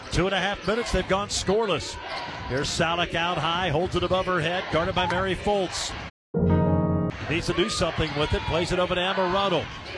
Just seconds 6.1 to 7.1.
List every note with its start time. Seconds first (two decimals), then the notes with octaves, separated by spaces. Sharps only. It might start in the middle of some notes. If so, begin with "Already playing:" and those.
6.34 F#1 F2 D#3 A#4
6.50 D#4
6.66 C#4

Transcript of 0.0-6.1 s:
Two and a half minutes, they've gone scoreless. Here's Salick out high, holds it above her head, guarded by Mary Foltz.